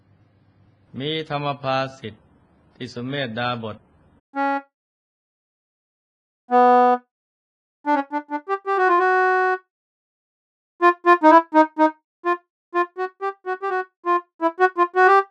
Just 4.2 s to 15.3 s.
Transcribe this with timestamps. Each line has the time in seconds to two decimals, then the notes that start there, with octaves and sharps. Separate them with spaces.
4.36 C#4
6.51 B3
7.87 D4
7.94 C#4
8.12 D4
8.31 D4
8.49 G4
8.66 G4
8.77 F#4
8.88 F4
8.99 F#4
10.82 F4
11.06 F4
11.23 D#4
11.30 E4
11.54 D#4
11.78 D#4
12.25 F4
12.74 F4
12.98 F#4
13.22 G4
13.46 F#4
13.62 G4
13.70 F#4
14.06 F4
14.42 E4
14.60 F#4
14.78 F4
14.96 F#4
15.07 G4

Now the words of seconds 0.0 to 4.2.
มีธรรมภาสิทธิที่สมเมธดาบท